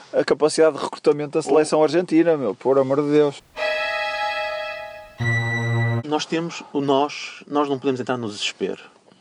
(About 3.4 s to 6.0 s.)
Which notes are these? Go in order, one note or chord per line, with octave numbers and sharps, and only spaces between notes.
D#5 E5 G#5
A#2 B6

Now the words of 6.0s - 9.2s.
nós temos o nós, nós não podemos entrar no desespero.